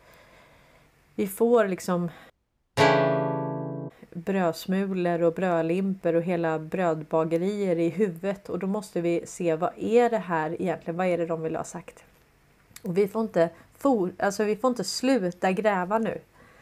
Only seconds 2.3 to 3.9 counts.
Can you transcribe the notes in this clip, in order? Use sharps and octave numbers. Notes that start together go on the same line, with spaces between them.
C#3 E3 A3 D4 E4 G4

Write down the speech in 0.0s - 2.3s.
Vi får liksom